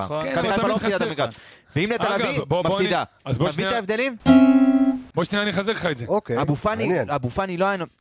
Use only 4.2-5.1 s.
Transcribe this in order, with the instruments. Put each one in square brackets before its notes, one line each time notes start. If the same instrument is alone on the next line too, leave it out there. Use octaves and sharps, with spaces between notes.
[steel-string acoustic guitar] C4 C#4 E5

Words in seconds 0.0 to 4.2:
נכון. כן, מכבי אבל חיפה לא מפסידה את. המגרש. ואם נטע לביא, מפסידה. אני- אז בוא אתה מבין שנייה- את ההבדלים?